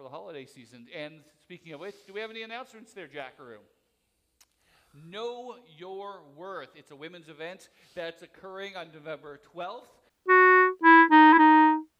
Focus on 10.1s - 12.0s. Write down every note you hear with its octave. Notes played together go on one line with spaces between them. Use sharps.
F#4
E4
D#4
E4
D#4